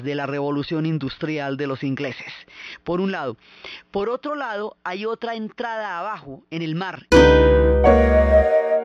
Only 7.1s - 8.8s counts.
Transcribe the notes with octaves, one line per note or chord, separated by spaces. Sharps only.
C#2 D3 E3 D#4 G4 B4
A#3 C#5 D#5 F#5